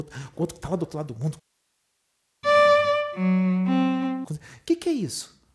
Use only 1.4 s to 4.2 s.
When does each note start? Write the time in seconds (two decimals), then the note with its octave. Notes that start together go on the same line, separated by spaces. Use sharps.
2.45 D5
3.14 F#3
3.66 C4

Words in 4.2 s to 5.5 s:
O que, que é isso?